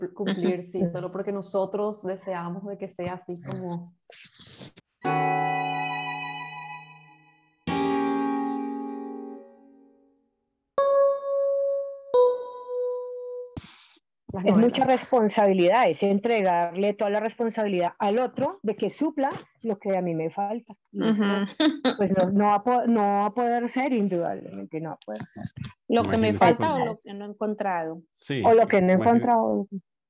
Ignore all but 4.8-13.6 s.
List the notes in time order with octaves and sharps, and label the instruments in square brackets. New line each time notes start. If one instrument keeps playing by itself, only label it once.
[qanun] D#3 A4 [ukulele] C#4 F#4 [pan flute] G#5 [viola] B5
[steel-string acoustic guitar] A#3 C#4 G4 G#4
[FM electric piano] C#5
B4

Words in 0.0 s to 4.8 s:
cumplir, sí, solo porque nosotros deseamos de que sea así como